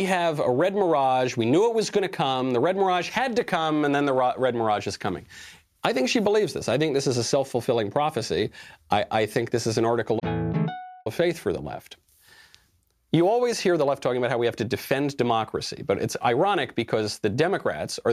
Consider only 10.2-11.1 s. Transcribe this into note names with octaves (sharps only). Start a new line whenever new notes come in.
E2 A2 E3 A3 F#5 G#5
D3 E3 G#3 A3
F#5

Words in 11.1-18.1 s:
of faith for the left. You always hear the left talking about how we have to defend democracy, but it's ironic because the Democrats are